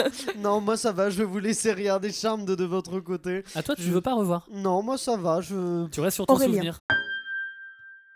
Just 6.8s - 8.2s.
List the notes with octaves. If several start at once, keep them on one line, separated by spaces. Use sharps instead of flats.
G6